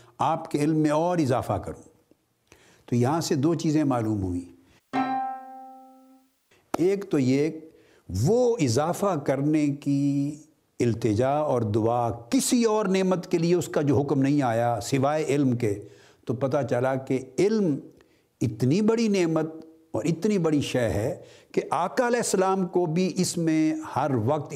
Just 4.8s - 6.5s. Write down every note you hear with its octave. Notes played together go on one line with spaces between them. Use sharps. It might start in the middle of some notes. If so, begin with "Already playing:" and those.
C4 G5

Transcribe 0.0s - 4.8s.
آپ کے علم میں اور اضافہ کروں۔ تو یہاں سے دو چیزیں معلوم ہوئیں۔